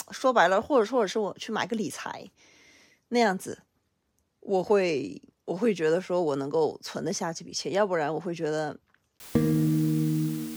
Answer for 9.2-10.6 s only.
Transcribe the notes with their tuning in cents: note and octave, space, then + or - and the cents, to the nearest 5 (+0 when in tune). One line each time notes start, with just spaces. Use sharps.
D#3 +5 A#3 +0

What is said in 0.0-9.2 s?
说白了，或者或者是我去买个理财，那样子，我会我会觉得说我能够存得下这笔钱，要不然我会觉得